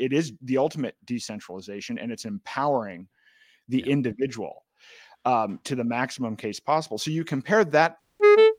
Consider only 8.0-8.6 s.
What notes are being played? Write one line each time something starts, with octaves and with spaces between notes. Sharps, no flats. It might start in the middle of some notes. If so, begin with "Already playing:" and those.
G#4
A4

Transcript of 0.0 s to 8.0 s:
it is the ultimate decentralization, and it's empowering the yeah. individual um, to the maximum case possible. So you compare that